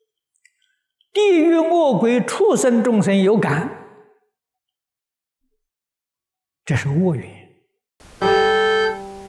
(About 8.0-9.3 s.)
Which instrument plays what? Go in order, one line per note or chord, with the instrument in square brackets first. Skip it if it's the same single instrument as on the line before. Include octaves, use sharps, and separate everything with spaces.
[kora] G3 [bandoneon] A4 G6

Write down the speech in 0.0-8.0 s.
地狱恶鬼畜生众生有感，这是恶缘，